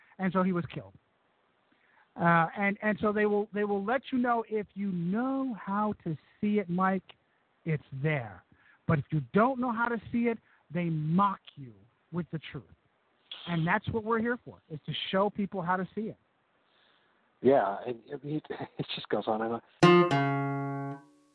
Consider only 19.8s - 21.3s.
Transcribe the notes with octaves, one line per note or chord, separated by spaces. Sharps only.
F3
C#3